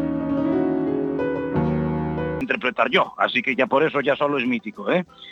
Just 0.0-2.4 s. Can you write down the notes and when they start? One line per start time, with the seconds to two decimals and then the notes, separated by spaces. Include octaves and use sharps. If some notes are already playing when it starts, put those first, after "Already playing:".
Already playing: D#2 E3 C#4 D#4
0.20 D#4
0.29 C#4
0.37 D#4
0.45 E4
0.52 F#4
0.86 G#4
1.19 B4
1.36 B4
1.52 D#2 D#3 F#3
2.17 B4